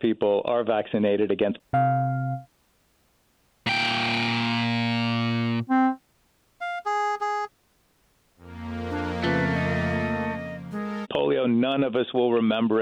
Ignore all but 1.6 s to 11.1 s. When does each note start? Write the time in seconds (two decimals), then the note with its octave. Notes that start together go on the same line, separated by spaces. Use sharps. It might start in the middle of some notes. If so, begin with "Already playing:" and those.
1.73 C3 F5
3.67 A#2 G5
5.70 C4
6.61 F5
6.86 G#4
7.21 G#4
8.36 F2 A#3
8.90 D4
9.24 C#3 F3 A3 B4
9.55 D#5
10.71 G#3 A4 A#4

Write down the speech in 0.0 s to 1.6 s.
people are vaccinated against